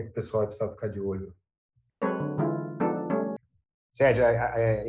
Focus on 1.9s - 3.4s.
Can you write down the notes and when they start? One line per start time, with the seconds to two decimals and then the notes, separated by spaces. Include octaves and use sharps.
2.02 F#3 G#3 C4 A4 B4 C#5
2.20 D3
2.38 D3 E3 G#3 E4 F4
2.80 F3 G#3 B3 D4 D#4 A4
3.10 G3 A3 C#4